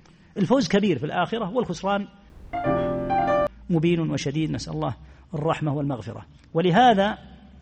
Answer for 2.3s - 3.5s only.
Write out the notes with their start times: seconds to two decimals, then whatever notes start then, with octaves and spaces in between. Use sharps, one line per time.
2.53 F5
2.64 D2 C3 F3 D5
3.10 G5
3.18 F5
3.27 D5